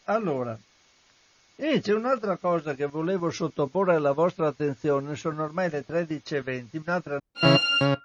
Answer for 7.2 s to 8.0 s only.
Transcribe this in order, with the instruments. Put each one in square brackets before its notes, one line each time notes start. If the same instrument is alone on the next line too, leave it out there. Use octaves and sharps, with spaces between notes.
[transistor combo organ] C#3 E3 [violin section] F6
[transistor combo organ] C#3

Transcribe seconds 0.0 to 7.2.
Allora, e c'è un'altra cosa che volevo sottoporre alla vostra attenzione, sono ormai le 13.20, un'altra